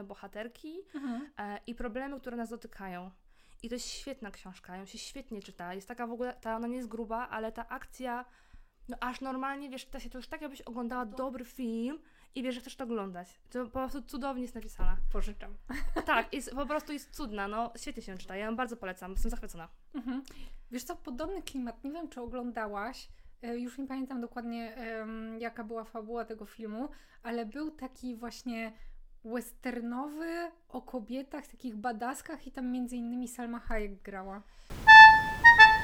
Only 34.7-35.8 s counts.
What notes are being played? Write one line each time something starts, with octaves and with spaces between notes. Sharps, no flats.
A5
A#5
A5